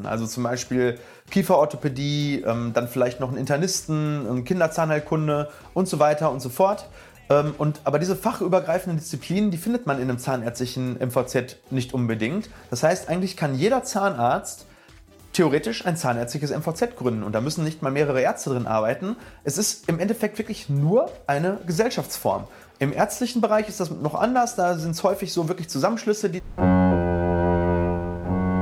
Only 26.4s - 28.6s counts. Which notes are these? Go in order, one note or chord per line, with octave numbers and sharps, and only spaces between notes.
F#2
F2
F#2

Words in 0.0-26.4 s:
Also zum Beispiel Kieferorthopädie, ähm, dann vielleicht noch einen Internisten, einen Kinderzahnheilkunde und so weiter und so fort. Ähm, und, aber diese fachübergreifenden Disziplinen, die findet man in einem zahnärztlichen MVZ nicht unbedingt. Das heißt, eigentlich kann jeder Zahnarzt theoretisch ein zahnärztliches MVZ gründen und da müssen nicht mal mehrere Ärzte drin arbeiten. Es ist im Endeffekt wirklich nur eine Gesellschaftsform. Im ärztlichen Bereich ist das noch anders, da sind es häufig so wirklich Zusammenschlüsse, die